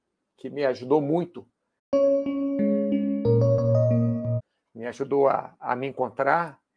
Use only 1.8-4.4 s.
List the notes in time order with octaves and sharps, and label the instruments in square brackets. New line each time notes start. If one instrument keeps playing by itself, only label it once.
[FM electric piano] C#4 C#5
C#4
G#3
C#4
A#2 A#4
C#5
A#2 C#5
D#5
A#3
A#2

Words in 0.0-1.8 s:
que me ajudou muito,